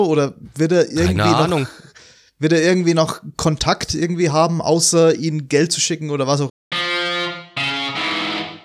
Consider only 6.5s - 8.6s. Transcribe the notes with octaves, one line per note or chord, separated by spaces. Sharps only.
F3
C#3
G#2 E3